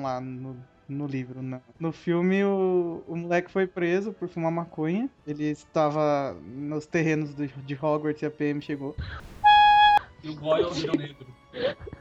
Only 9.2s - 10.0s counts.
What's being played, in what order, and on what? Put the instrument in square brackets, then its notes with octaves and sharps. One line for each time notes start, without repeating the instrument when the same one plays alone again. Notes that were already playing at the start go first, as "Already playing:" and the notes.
[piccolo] G#5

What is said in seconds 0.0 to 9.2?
lá no, no livro. né? No filme, o, o moleque foi preso por fumar maconha. Ele estava nos terrenos do- de Hogwarts e a PM chegou.